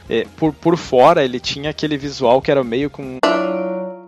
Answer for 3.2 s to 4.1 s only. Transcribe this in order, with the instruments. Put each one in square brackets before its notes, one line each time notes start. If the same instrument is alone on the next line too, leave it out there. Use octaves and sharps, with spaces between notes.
[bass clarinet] F#3 [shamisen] D4 [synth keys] E4 D7 [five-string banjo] F4 E5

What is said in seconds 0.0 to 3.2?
é, por, por fora, ele tinha aquele visual que era meio com